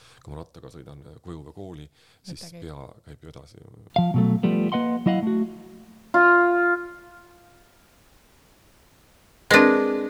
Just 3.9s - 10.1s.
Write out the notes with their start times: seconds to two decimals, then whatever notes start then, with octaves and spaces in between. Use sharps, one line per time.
3.96 F3 F5
4.14 B2 F#3 A3
4.43 F3 G3 A3 B3
4.72 A#3 B4 D#5 F#5 C6
5.06 F#3 E4 D#5 F5 F#5
5.22 A3 F#4
6.14 F4
9.51 G#3 C4 D4 A#4 B4